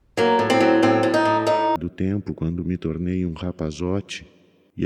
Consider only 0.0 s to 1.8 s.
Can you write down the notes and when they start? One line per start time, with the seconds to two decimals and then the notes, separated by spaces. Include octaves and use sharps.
0.17 F#3 A#3
0.39 A2
0.50 C4
0.60 F#3
0.83 A2 C4
1.03 A2
1.14 D#4
1.25 A2
1.46 A2 D#4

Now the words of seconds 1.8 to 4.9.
do tempo, quando me tornei um rapazote, e